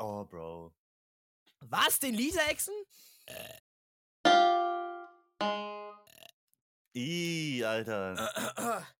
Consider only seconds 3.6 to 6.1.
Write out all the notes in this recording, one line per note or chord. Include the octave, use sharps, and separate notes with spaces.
F4 G4
G#3